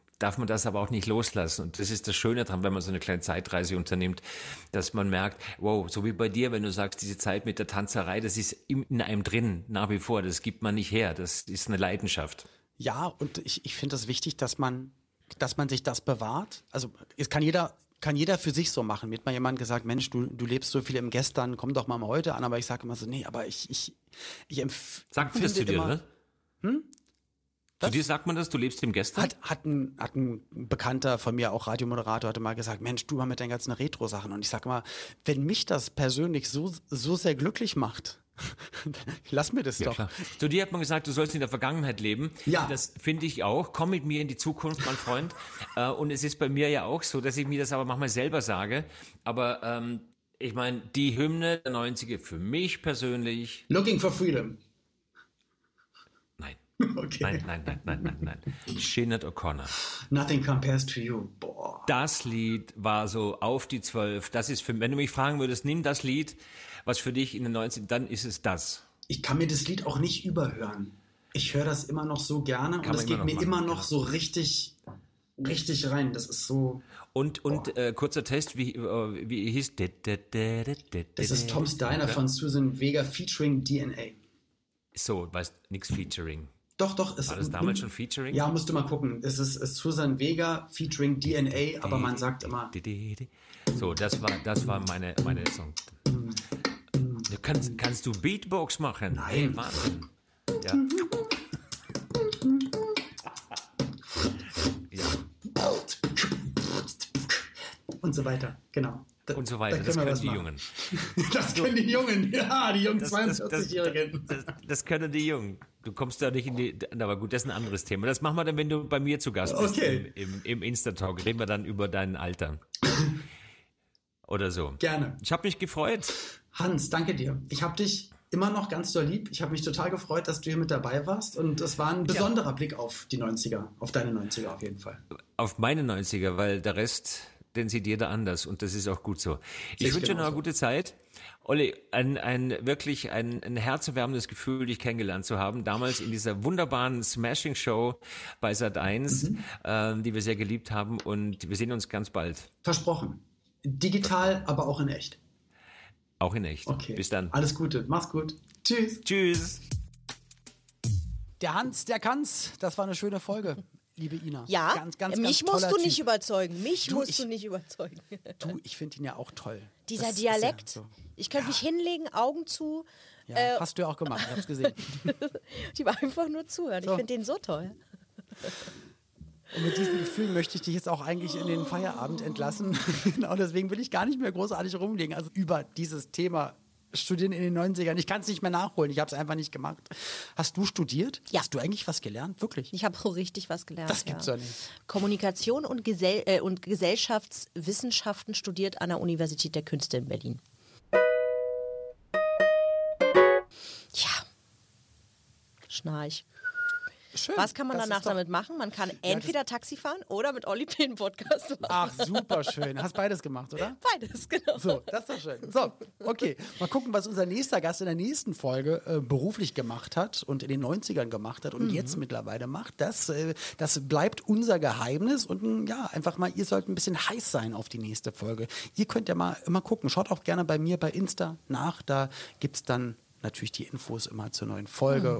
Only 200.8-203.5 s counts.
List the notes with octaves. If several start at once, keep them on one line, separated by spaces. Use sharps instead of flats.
B4 D#5
D#5
D#5
D4 C5
F#4 G#4 B4 C#5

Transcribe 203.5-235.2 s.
Ja. Schnarch. Schön. Was kann man danach damit machen? Man kann entweder ja, Taxi fahren oder mit Olli P. einen Podcast machen. Ach, super schön. Hast beides gemacht, oder? Beides, genau. So, das ist doch schön. So, okay. Mal gucken, was unser nächster Gast in der nächsten Folge äh, beruflich gemacht hat und in den 90ern gemacht hat und mhm. jetzt mittlerweile macht. Das, äh, das bleibt unser Geheimnis und ja, einfach mal, ihr sollt ein bisschen heiß sein auf die nächste Folge. Ihr könnt ja mal, mal gucken. Schaut auch gerne bei mir bei Insta nach. Da gibt es dann natürlich die Infos immer zur neuen Folge.